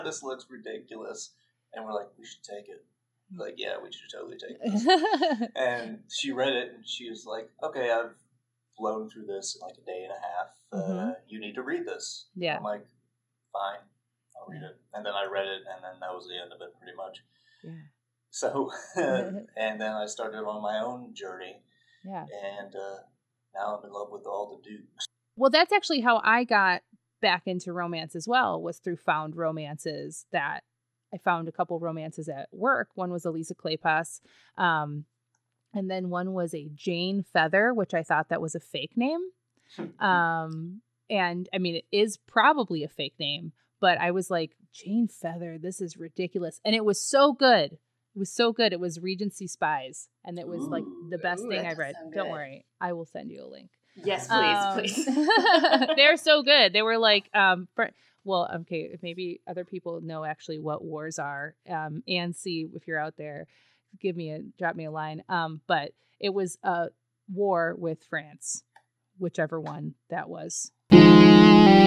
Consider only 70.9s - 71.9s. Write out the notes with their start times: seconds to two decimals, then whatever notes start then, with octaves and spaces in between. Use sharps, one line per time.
70.92 D#3 F3 G#3
71.66 G3